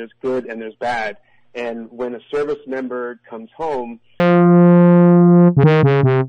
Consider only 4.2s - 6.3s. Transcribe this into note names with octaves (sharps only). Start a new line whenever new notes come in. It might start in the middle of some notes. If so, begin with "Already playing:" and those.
Already playing: F3
C#3
D#3
C#3
C3